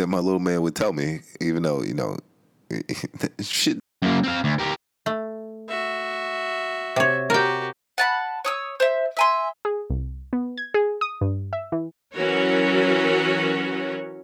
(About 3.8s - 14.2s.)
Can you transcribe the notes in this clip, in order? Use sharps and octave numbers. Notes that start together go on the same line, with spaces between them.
F#2 A#3
C4 F5
D2
G4 A#4
A3
F#4 E5
C3 C#5
F#4 G4 A#4 G5
F#5 A5 B5
C#5 D#6 E6
C5 E5
E5 G#5 C6
G#4
C2
B3
G#6
G#4
D#6
G2
E5
E3
E3 F#3 C#4 F#4 A#4 C#5